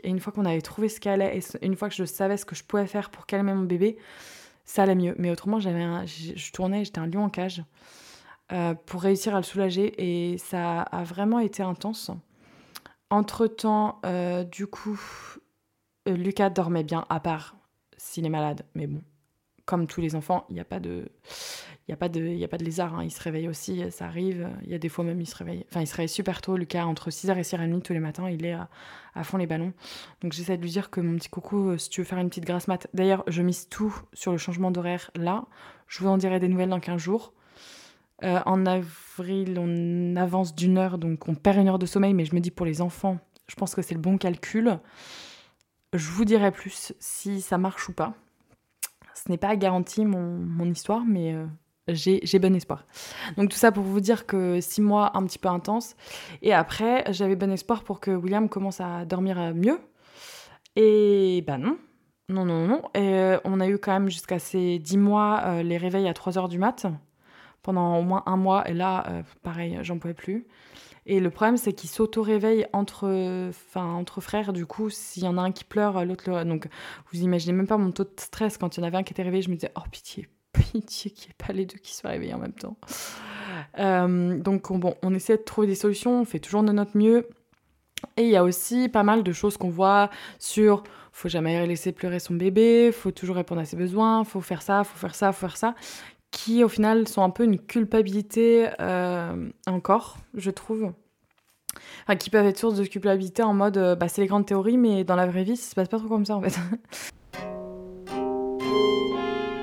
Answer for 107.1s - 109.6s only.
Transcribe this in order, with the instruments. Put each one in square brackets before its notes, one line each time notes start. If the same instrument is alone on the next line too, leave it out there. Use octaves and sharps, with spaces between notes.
[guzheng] F#3 C5 D#5
C4 D#4 G4
[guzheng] C3 G#3 A#3 [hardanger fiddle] C6
[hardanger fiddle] F4 G#4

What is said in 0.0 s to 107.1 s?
Et une fois qu'on avait trouvé ce qu'elle est, et une fois que je savais ce que je pouvais faire pour calmer mon bébé, ça allait mieux. Mais autrement, j'avais je tournais, j'étais un lion en cage euh, pour réussir à le soulager et ça a vraiment été intense. Entre-temps, euh, du coup, Lucas dormait bien, à part s'il est malade, mais bon, comme tous les enfants, il n'y a pas de, il y a pas de, il y a pas de lézard. Hein. Il se réveille aussi, ça arrive. Il y a des fois même il se réveille, enfin il se réveille super tôt. Lucas entre 6h et 6h30 tous les matins, il est à, fond les ballons. Donc j'essaie de lui dire que mon petit coucou, euh, si tu veux faire une petite grasse mat. D'ailleurs, je mise tout sur le changement d'horaire là. Je vous en dirai des nouvelles dans 15 jours. Euh, en avril, on avance d'une heure, donc on perd une heure de sommeil. Mais je me dis pour les enfants, je pense que c'est le bon calcul. Je vous dirai plus si ça marche ou pas. Ce n'est pas garanti mon, histoire, mais euh, j'ai bon espoir. Donc tout ça pour vous dire que six mois un petit peu intense. Et après, j'avais bon espoir pour que William commence à dormir euh, mieux. Et ben non. Non, non, non. Et euh, on a eu quand même jusqu'à ces dix mois les réveils à 3 heures du mat. Pendant au moins un mois. Et là, pareil, j'en pouvais plus. Et le problème, c'est qu'ils s'auto-réveillent entre, entre frères. Du coup, s'il y en a un qui pleure, l'autre le. Donc, vous imaginez même pas mon taux de stress. Quand il y en avait un qui était réveillé, je me disais, oh pitié, pitié qu'il n'y ait pas les deux qui soient réveillés en même temps. Euh, donc, bon, on essaie de trouver des solutions. On fait toujours de notre mieux. Et il y a aussi pas mal de choses qu'on voit sur faut jamais laisser pleurer son bébé, faut toujours répondre à ses besoins, faut faire ça, faut faire ça, faut faire ça, qui au final sont un peu une culpabilité euh, encore, je trouve. Enfin, qui peuvent être source de culpabilité en mode euh, bah, c'est les grandes théories, mais dans la vraie vie, ça se passe pas trop comme ça en fait.